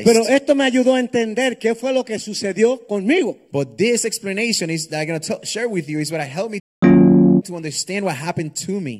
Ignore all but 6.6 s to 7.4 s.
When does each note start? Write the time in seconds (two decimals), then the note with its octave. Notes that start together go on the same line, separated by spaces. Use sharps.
6.82 D#3 F#3 A#3 C#4 F4